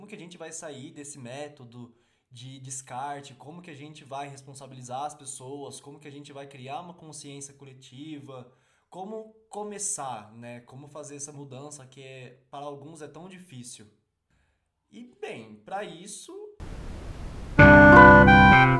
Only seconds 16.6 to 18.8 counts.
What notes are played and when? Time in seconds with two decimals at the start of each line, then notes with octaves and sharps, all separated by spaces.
17.59 C2 G2 D3 D4
17.92 F4 B4
18.27 G5
18.51 C3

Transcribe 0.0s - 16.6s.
que a gente vai sair desse método de descarte? Como que a gente vai responsabilizar as pessoas? Como que a gente vai criar uma consciência coletiva? Como começar, né? Como fazer essa mudança que é, para alguns é tão difícil? E bem, para isso